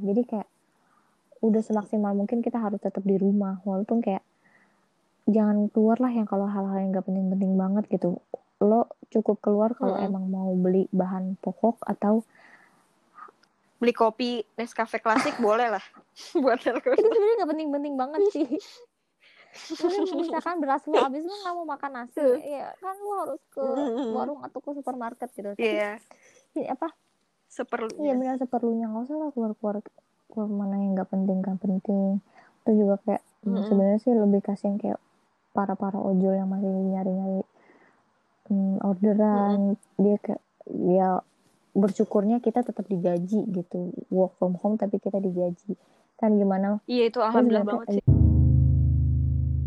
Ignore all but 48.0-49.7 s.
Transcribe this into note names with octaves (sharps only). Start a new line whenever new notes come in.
D#2 G#2 C3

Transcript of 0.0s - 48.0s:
Jadi kayak udah semaksimal mungkin kita harus tetap di rumah walaupun kayak jangan keluar lah yang kalau hal-hal yang gak penting-penting banget gitu. Lo cukup keluar kalau Mm-mm. emang mau beli bahan pokok atau beli kopi Nescafe klasik boleh lah. Buat itu sebenarnya nggak penting-penting banget sih. Misalkan beras lu habis lu nggak mau makan nasi. Hmm. ya kan lu harus ke warung atau ke supermarket gitu. Iya, ini apa? Iya seperlunya. benar seperlunya. Nggak usah lah keluar keluar mana yang nggak penting nggak penting. Itu juga kayak hmm, Mm-mm. sebenarnya sih lebih kasihan kayak para para ojol yang masih nyari nyari orderan. Dia kayak ya bersyukurnya kita tetap digaji gitu. Work from home tapi kita digaji. Kan gimana? Iya itu alhamdulillah banget sih.